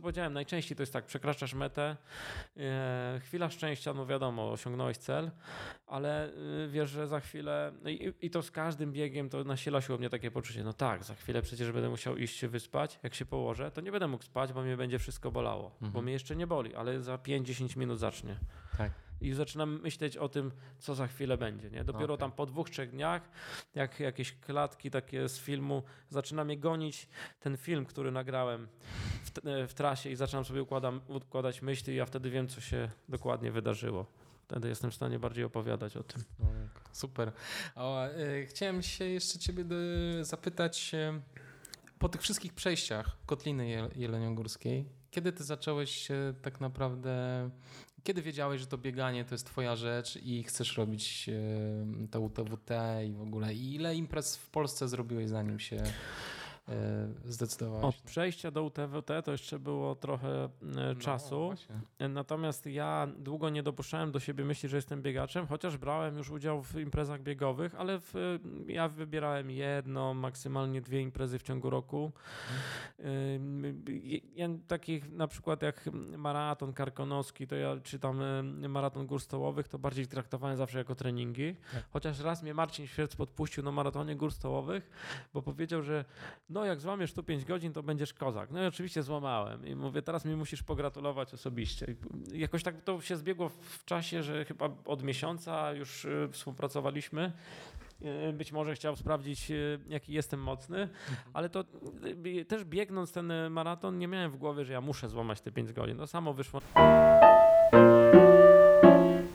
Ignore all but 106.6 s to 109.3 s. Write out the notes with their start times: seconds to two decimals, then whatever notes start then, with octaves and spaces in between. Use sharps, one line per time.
106.76 D#2 E5 B5
107.22 D#5 A5
107.73 A#2 C5 D5
108.13 F3 F#4
108.83 F3 C#4 E4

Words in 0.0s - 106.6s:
powiedziałem, najczęściej to jest tak, przekraczasz metę, e, chwila szczęścia, no wiadomo, osiągnąłeś cel, ale e, wiesz, że za chwilę, no i, i, to z każdym biegiem to nasila się u mnie takie poczucie, no tak, za chwilę przecież będę musiał iść się wyspać, jak się położę, to nie będę mógł spać, bo mnie będzie wszystko bolało, mhm. bo mnie jeszcze nie boli, ale za 5-10 minut zacznie. Tak i zaczynam myśleć o tym, co za chwilę będzie. Nie? Dopiero okay. tam po dwóch, trzech dniach, jak jakieś klatki takie z filmu, zaczyna mnie gonić ten film, który nagrałem w, w trasie i zaczynam sobie układam, układać myśli i ja wtedy wiem, co się dokładnie wydarzyło. Wtedy jestem w stanie bardziej opowiadać o tym. Super. O, y, chciałem się jeszcze ciebie do, zapytać y, po tych wszystkich przejściach Kotliny Jeleniogórskiej, kiedy ty zacząłeś się tak naprawdę, kiedy wiedziałeś, że to bieganie to jest twoja rzecz i chcesz robić to UTWT i w ogóle? I ile imprez w Polsce zrobiłeś zanim się E, zdecydowałeś? Od przejścia do UTWT to jeszcze było trochę e, no, czasu. No Natomiast ja długo nie dopuszczałem do siebie myśli, że jestem biegaczem, chociaż brałem już udział w imprezach biegowych, ale w, ja wybierałem jedno, maksymalnie dwie imprezy w ciągu roku. Hmm. Ja, takich na przykład jak maraton karkonoski, to ja czytam maraton gór stołowych, to bardziej traktowałem zawsze jako treningi. Tak. Chociaż raz mnie Marcin Świerc podpuścił na maratonie gór stołowych, bo powiedział, że no jak złamiesz tu 5 godzin, to będziesz kozak. No i oczywiście złamałem i mówię, teraz mi musisz pogratulować osobiście. I jakoś tak to się zbiegło w czasie, że chyba od miesiąca już y, współpracowaliśmy. Y, być może chciał sprawdzić, y, jaki jestem mocny, mhm. ale to też biegnąc ten maraton, nie miałem w głowie, że ja muszę złamać te 5 godzin. To samo wyszło